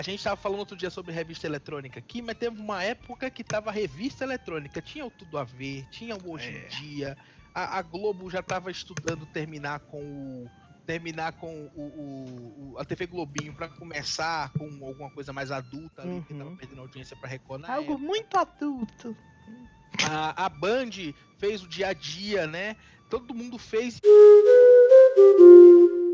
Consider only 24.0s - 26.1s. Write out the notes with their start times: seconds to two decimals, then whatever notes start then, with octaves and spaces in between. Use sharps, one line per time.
24.05 G#4
24.46 B4
24.89 C5
25.17 G4
25.38 F4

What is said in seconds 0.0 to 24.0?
gente tava falando outro dia sobre revista eletrônica aqui, mas teve uma época que tava revista eletrônica. Tinha o Tudo a Ver, tinha o Hoje é. em Dia. A, a, Globo já tava estudando terminar com o. Terminar com o, o, o a TV Globinho para começar com alguma coisa mais adulta ali, uhum. que tava perdendo audiência pra Record Algo época. muito adulto. A, a Band fez o dia a dia, né? Todo mundo fez.